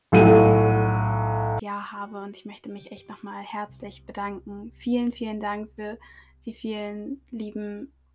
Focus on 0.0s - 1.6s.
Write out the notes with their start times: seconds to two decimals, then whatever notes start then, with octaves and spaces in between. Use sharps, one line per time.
0.12 B1 A2 F#3 F#4 D#7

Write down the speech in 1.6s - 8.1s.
Jahr habe und ich möchte mich echt nochmal herzlich bedanken. Vielen, vielen Dank für die vielen lieben